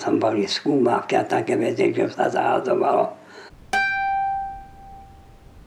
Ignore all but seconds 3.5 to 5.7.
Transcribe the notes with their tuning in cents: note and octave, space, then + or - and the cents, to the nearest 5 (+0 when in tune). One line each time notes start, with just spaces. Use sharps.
G5 +0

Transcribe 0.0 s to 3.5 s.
som, boli skúmavky a také veci, že sa zahadzovalo.